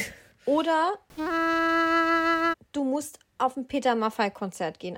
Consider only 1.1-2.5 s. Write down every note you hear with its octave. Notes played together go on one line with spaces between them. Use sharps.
D#4
F#4
E4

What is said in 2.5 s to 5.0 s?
du musst auf ein Peter Maffay-Konzert gehen.